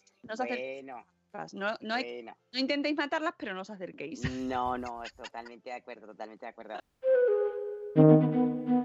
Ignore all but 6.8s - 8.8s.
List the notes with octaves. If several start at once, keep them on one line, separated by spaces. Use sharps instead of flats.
C5
B4
G#4
D#3 C4
B3
B3
B3
B3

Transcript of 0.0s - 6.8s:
No os No, no, hay- bueno. no intentéis matarlas, pero no os acerquéis. No, no, totalmente de acuerdo, totalmente de acuerdo.